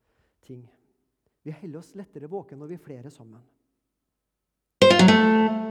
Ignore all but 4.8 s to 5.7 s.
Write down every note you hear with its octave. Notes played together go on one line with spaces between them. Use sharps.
C5
F4
F#3
A3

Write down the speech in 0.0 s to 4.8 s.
ting. Vi holder oss lettere våken når vi er flere sammen.